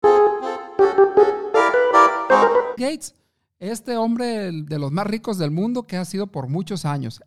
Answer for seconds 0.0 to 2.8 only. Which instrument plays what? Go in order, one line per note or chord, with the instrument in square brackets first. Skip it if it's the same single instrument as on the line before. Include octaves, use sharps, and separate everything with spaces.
[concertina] C4 F4 A4 [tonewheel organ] G#4
[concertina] C4 F4 A4
[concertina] C#4 F#4 A4 [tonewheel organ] G4
[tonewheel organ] G4
[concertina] C#4 F#4 A4 [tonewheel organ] G#4
[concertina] E4 G4 A#4 D5 F5 [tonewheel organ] A4
[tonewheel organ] B4
[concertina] E4 G4 A#4 D5 F5
[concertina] G#3 C4 D#4 F#4 [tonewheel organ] C5
[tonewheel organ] A#4
B4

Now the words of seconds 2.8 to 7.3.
Gates, este hombre de los más ricos del mundo que ha sido por muchos años,